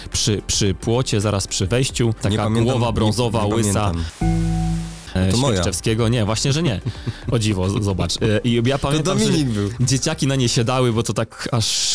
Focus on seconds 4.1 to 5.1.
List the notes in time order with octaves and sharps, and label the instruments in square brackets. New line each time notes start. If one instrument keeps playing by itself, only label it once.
[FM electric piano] G#1 E3 F#5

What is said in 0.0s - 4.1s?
przy, przy płocie, zaraz przy wejściu. Taka pamiętam, głowa nie- brązowa, nie łysa pamiętam.